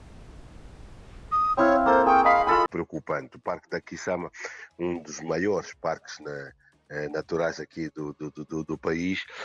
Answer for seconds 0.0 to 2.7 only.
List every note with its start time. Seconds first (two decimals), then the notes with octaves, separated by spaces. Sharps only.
1.32 D#6
1.57 C4 E4 C#5 F5
1.86 A#3 A4 C5
2.06 G#4 G5 C#6
2.25 D#5 F5 B5
2.47 F4 A4 G#5 B5